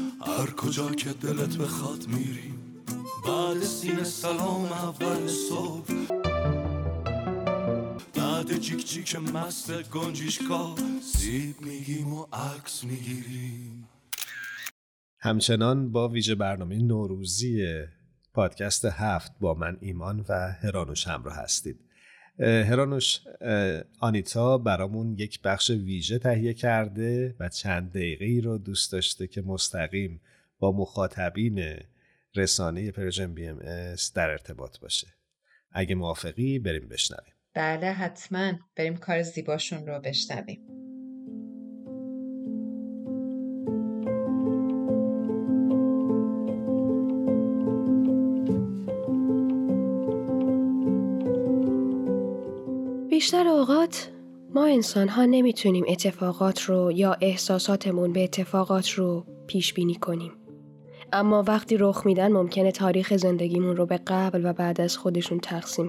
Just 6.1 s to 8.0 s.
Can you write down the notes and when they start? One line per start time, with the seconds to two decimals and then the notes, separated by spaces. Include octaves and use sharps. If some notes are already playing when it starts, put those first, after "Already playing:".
Already playing: F#3 E5
6.24 E2 D5
6.45 D3
6.65 E2
6.86 E2
7.06 A#2 E5
7.27 F#3
7.47 F#3 D5
7.67 A#2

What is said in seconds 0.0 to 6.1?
هر کجا که دلت بخواد میریم بعد سین سلام اول صبح.